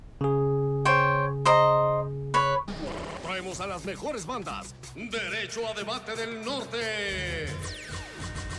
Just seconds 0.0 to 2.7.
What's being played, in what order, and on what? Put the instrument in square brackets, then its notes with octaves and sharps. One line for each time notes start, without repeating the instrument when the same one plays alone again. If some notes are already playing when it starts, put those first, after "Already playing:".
[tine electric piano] C#3 G#4
[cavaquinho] C5 C#5 G5
C5 D#5 A#5
B4 C#5